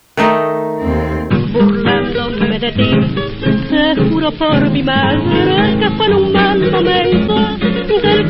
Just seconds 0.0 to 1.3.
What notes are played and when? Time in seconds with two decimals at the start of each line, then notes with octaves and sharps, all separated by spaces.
0.17 D#3 A3 D#4
0.79 D#2 C4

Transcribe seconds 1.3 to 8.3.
burlándome de ti. Te juro por mi madre que fue en un mal momento, del